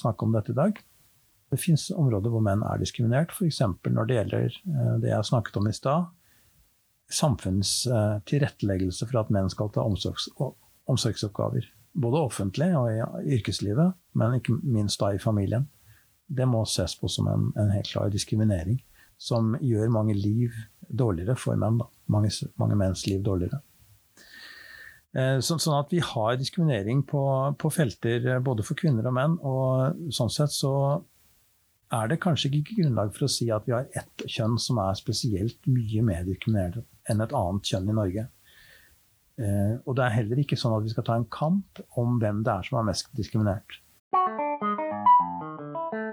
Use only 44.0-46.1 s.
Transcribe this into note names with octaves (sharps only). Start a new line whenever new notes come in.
F#4
A3
D4
G#3
D#4
G#2
B5
F2
D#3
D3
E4
A3